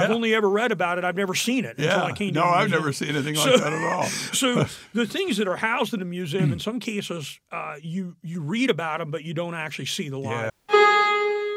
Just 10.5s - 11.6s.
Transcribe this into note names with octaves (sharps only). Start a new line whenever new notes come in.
G#4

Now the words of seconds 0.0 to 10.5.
I've only ever read about it. I've never seen it until Yeah. I came to No, I've never seen anything like that at all. so the things that are housed in the museum, in some cases, uh, you you read about them, but you don't actually see the live.